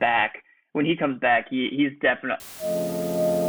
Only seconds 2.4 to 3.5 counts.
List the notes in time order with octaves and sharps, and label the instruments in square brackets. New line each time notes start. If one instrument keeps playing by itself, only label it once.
[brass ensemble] F2 C#3 F3 A3 D#5